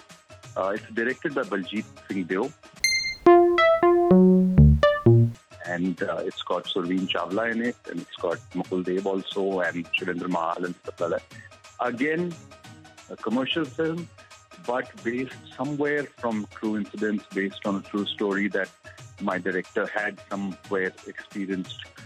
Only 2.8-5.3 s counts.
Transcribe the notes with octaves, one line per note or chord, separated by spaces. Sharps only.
C7
F4
E5
F4
F#3
D2
D5
A#2